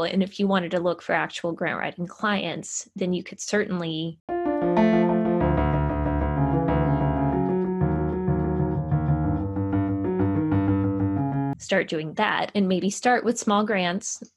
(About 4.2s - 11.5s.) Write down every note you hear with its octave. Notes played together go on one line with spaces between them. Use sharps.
F4
D4
F3
A3
F3
A3
F3
D2
D2
D2
D2
D2
D2
C#3
E3
D2
C#3
D2
C#3
F#3
F#3
F#3
D#2
F#3
F#3
D#2
F#3
D#2
D#2
D#2
D#2
G2
G2
G2
G2
G2
F#3
G2
D#3
G2
G2
G2
G2
C#3
C#3